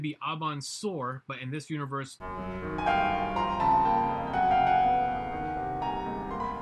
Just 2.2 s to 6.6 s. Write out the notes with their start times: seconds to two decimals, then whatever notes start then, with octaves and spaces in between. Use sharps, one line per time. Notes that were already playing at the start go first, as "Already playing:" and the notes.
Already playing: F#2
2.38 F#3
2.62 D#3
2.78 G#5
2.86 G2 F5 G5
3.11 G2
3.36 F3 A#5 C6
3.60 C#3 A5 B5
3.85 A#3 G5 A5
4.10 F2
4.27 G5
4.33 F#3 F#5 G#5
4.51 F5 G5
4.59 C#3
4.67 F#5 G#5
4.83 B3
5.07 E2
5.32 D#3
5.57 C3
5.81 G3 G#5 A#5
6.06 C#2
6.31 A#3 C6
6.40 B5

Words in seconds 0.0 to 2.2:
be Abin Sur, but in this universe,